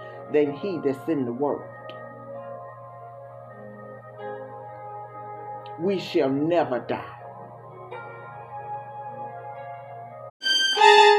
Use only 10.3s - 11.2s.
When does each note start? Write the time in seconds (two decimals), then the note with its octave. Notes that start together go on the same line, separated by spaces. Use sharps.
10.44 G6
10.78 G#4 A5 A#5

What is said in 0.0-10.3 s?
than he that's in the world. We shall never die.